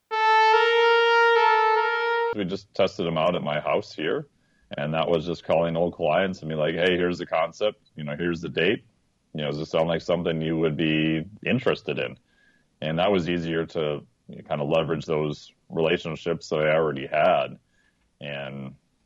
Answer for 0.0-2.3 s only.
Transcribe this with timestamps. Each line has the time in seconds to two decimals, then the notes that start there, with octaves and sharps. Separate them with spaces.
0.12 A4
0.53 A#4
1.36 A4
1.77 A#4